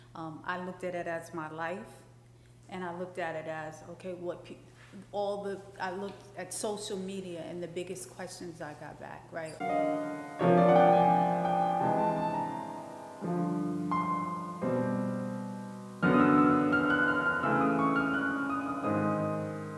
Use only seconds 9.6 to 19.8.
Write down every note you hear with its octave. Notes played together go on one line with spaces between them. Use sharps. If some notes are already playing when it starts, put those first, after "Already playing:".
Already playing: D3 F#3 A#3 F5 F#5
D#5
C3 F3 A#3 C#5
D5
F#5
G5
G#5
G5
C3 E3 G#3 A5
A5
A5
A#5
G2 D3 F3
C6
B2 G3 C4
F#2 D3 F#3 B3 F6
D#6
E6
E6
F6
F#6
F6
F6
C#3 E3 A3 E6
D#6
C#6
F6
F#6
D#6
D#6
G#2 D#3 G#3 C4 D#6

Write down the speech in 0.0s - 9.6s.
um, I looked at it as my life, and I looked at it as okay, what pe- all the I looked at social media and the biggest questions I got back right